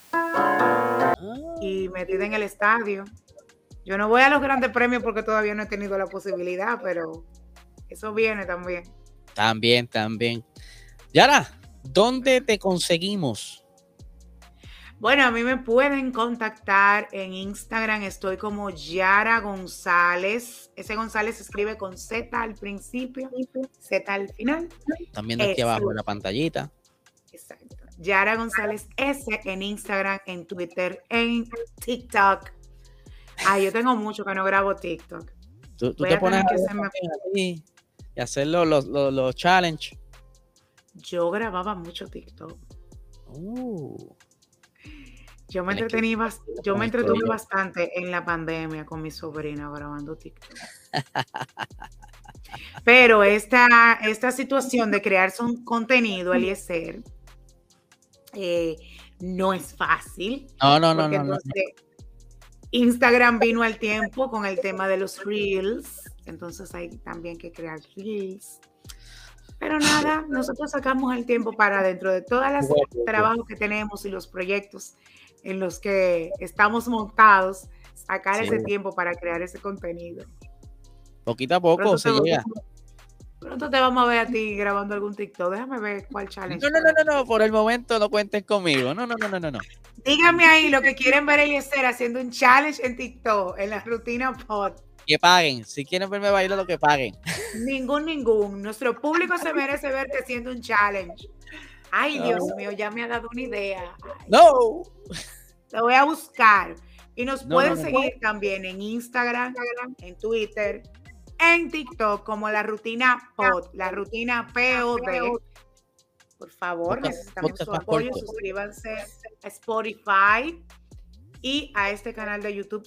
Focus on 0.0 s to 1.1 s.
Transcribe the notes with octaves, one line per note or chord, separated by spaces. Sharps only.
E4
D3 G#3 F4 C#5
A#2 B3 A5 C#6
C3 F3 G5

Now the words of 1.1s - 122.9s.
y ah. metida en el estadio. Yo no voy a los grandes premios porque todavía no he tenido la posibilidad, pero eso viene también. También, también. Yara, ¿dónde te conseguimos? Bueno, a mí me pueden contactar en Instagram, estoy como Yara González. Ese González se escribe con Z al principio, Z al final. También aquí abajo en la pantallita. Exacto. Yara González S en Instagram, en Twitter, en TikTok. Ah, yo tengo mucho que no grabo TikTok. Tú, te pones y hacer los, los, los, challenge. Yo grababa mucho TikTok. Uh. Yo me entretení, yo me entretuve bastante en la pandemia con mi sobrina grabando TikTok. Pero esta, esta situación de crear un contenido, Eliezer, eh, no es fácil. No, no, no, no, Instagram vino al tiempo con el tema de los reels, entonces hay también que crear reels. Pero nada, nosotros sacamos el tiempo para dentro de todos los trabajos que tenemos y los proyectos en los que estamos montados, sacar ese tiempo para crear ese contenido. Poquito a poco se llega. Pronto te vamos a ver a ti grabando algún TikTok. Déjame ver cuál challenge. No, no, no, no, no, por el momento no cuentes conmigo. No, no, no, no, no. Dígame ahí lo que quieren ver Eliezer haciendo un challenge en TikTok, en la rutina pod. Que paguen. Si quieren verme bailar, lo que paguen. Ningún, ningún. Nuestro público se merece verte haciendo un challenge. Ay, Dios mío, ya me ha dado una idea. No. Lo voy a buscar. Y nos pueden seguir también en Instagram, en Twitter, en TikTok como la rutina POD, la rutina POD. Por favor, necesitamos su apoyo. Suscríbanse a Spotify y a este canal de YouTube.